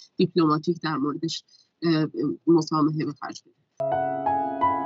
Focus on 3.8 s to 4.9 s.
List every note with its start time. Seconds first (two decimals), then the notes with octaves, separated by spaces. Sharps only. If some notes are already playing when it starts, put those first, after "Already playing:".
Already playing: C#3 E5
3.92 F#5
4.26 G#5
4.61 B5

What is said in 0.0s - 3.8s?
دیپلماتیک در موردش مسامحه به خرج بده.